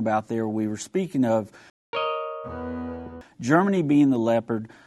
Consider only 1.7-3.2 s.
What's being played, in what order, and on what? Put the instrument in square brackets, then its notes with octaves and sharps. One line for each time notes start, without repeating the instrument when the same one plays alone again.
[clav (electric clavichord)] A#4 C#5 D#5
[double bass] E2 B3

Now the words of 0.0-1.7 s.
about there. We were speaking of